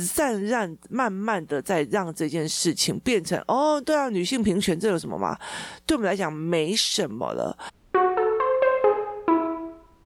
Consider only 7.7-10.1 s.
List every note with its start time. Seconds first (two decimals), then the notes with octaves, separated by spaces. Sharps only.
7.94 F#4
8.17 A4
8.40 C5
8.62 C5
8.84 G#4
9.28 E4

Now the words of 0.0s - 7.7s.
再让慢慢的再让这件事情变成哦，对啊，女性平权这有什么吗？对我们来讲没什么了。